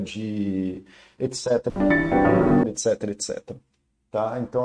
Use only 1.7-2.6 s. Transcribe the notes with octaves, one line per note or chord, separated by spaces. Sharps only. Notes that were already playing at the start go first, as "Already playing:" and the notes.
G3 D4
E3 D5 A6 C#7
G3 C4 D4 F#4 G4 B4
A1 F#3
E2 D3 D#3
G2 B2 D#3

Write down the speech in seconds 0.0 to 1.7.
de etc,